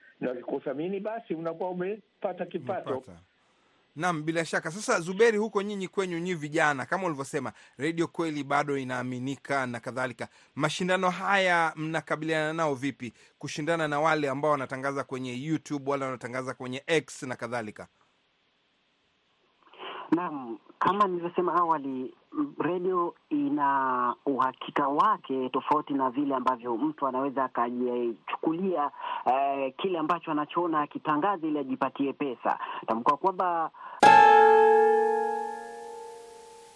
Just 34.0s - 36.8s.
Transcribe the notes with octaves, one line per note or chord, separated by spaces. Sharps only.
A#3 A4 G#5 A5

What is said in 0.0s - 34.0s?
na wakikuthamini, basi unakuwa umepata kipato. nam bila shaka. Sasa Zuberi, huko nyinyi kwenyu nyi vijana, kama ulivyosema, redio kweli bado inaaminika na kadhalika. Mashindano haya mnakabiliana nao vipi, kushindana na wale ambao wanatangaza kwenye YouTube, wale wanatangaza kwenye X na kadhalika? Naam, kama nilivyosema awali, redio ina uhakika wake tofauti na vile ambavyo mtu anaweza akajichukulia eh, kile ambacho anachoona akitangaza ili ajipatie pesa. Tamka kwamba